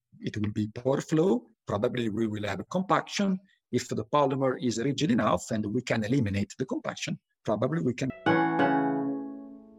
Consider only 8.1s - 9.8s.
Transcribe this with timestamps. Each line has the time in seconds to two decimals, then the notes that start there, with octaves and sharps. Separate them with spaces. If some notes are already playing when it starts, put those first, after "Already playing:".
Already playing: E5
8.26 E3 A3 C#4 F#5
8.59 C#3 F#5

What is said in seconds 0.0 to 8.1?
it will be pore flow. Probably we will have compaction. If the polymer is rigid enough and we can eliminate the compaction, probably we can